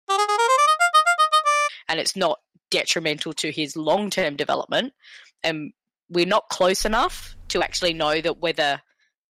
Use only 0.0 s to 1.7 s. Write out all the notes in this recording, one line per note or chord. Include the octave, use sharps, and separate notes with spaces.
G4
G#4
G#4
A#4
C5
D5
D#5
F5
D#5
F5
D#5
D#5
D5